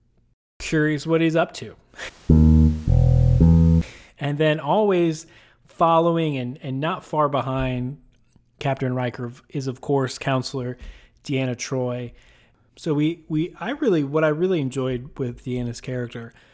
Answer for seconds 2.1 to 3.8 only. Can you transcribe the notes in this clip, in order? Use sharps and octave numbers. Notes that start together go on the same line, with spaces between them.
D#2
E1
E2